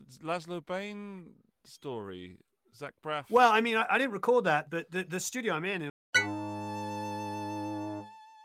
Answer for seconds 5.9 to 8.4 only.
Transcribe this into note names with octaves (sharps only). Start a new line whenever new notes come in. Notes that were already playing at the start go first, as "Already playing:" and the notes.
G#2 A5 F#6 B6 C#7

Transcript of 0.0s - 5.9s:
Lazlo Bane story? Zach Braff. Well, I mean, I, I didn't record that, but the, the studio I'm in it